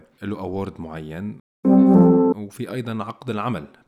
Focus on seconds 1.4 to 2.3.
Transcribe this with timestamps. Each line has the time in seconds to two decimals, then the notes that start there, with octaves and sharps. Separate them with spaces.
1.65 G3 C4
1.86 G3
1.94 F3 A4